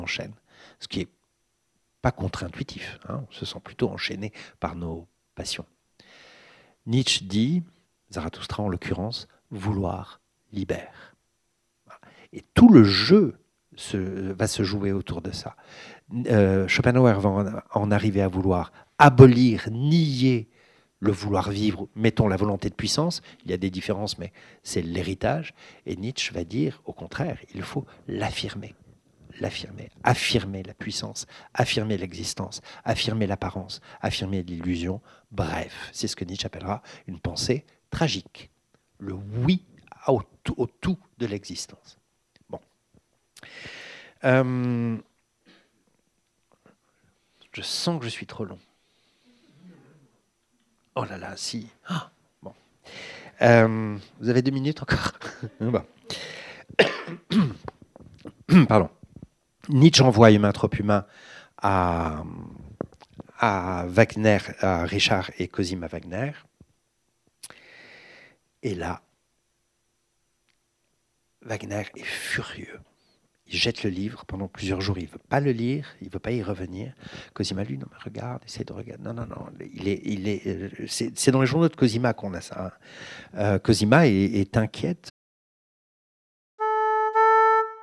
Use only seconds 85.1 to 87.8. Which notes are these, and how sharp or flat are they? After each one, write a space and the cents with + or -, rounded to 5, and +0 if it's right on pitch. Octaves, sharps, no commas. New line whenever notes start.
A4 -20
A4 +15